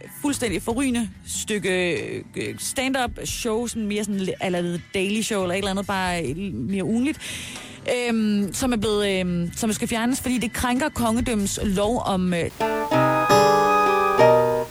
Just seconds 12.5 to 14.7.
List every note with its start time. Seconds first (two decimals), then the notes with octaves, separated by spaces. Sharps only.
12.60 A3 D4
12.91 C3 D#4 B4 G#5 D#6
13.30 D3 G3 G#4
13.86 G4
14.18 B2 A#4 D#5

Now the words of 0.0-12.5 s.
fuldstændig forrygende stykke øh, stand-up show, sådan mere sådan eller daily show eller et eller andet, bare øh, mere ugenligt, øhm, som er blevet, øhm, som skal fjernes, fordi det krænker kongedømmens lov om øh,